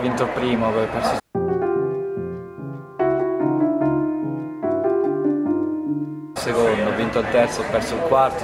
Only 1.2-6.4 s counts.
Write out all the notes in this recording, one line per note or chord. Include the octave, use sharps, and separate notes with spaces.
F2 G4
F#4
F4 G4
C#3 E3
F2
C#3 E3
C#2 E4 F#4
E4 F#4
C#3 E3 D#4 F4
D4 E4
C#2 D#4 F4
C#3 E3
G2 E4 F#4
F4 G4
D3 F4 G4
D4
G2 D#4 F4
D3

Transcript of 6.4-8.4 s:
secondo, ho vinto il terzo, ho perso il quarto,